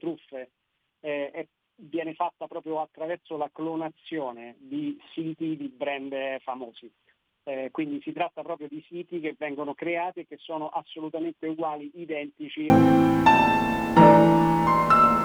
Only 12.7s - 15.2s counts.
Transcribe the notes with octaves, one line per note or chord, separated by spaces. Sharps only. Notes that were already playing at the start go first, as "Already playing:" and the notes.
Already playing: A2 E3 A3 C4 G5
A5
E3 A3 D4 A#5
C6
E6